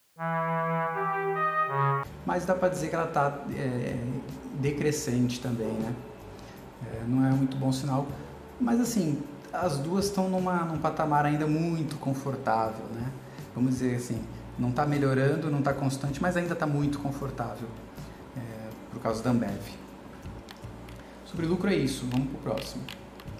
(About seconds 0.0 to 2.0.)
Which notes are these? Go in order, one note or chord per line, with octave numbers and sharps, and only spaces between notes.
E3
G4
D#5
C#3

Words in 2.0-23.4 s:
mas dá para dizer que ela está é, decrescente também, né? É, não é muito bom sinal, mas assim, as duas estão numa, num patamar ainda muito confortável, né? Vamos dizer assim, não está melhorando, não está constante, mas ainda está muito confortável por causa da Ambev. Sobre lucro é isso, vamos para o próximo.